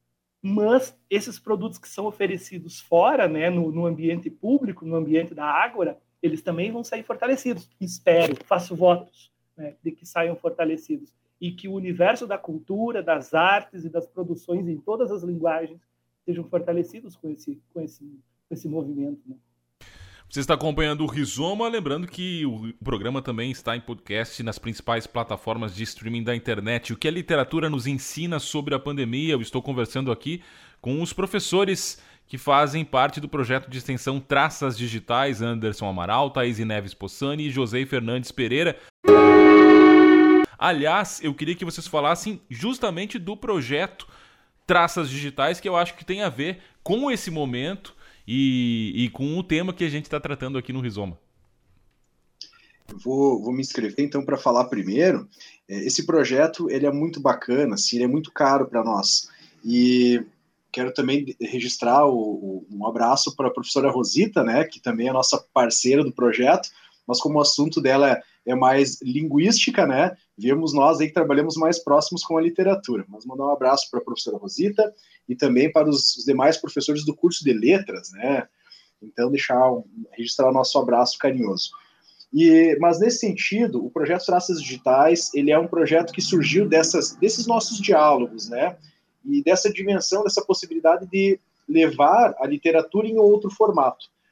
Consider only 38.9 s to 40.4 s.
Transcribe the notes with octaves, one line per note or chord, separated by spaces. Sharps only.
D#4 F#4 G#4 C#5